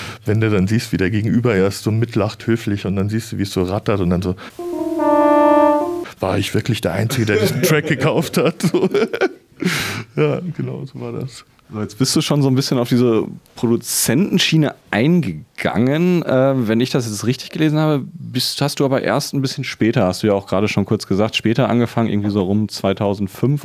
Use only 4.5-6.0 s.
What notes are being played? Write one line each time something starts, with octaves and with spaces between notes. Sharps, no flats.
F4
D#4
E4
D4 D#4
E4
D#4
D#4
F4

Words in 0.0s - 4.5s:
wenn du dann siehst, wie der Gegenüber erst so mitlacht, höflich, und dann siehst du, wie es so rattert und dann so,